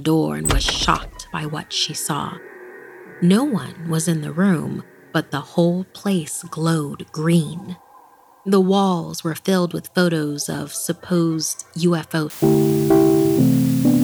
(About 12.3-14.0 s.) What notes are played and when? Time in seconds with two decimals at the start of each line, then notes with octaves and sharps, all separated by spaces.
12.42 D3 A3 E4 G4
12.90 E4 G4
13.38 C3 E3 A3 C4
13.85 B3 D4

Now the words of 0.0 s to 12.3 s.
door and was shocked by what she saw. No one was in the room, but the whole place glowed green. The walls were filled with photos of supposed UFO